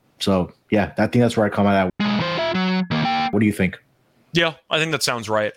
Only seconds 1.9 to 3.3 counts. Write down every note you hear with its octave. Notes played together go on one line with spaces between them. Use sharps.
B1 G#3
E3 C5
F4 E5
F#3
D#3 A#3
A#3 G5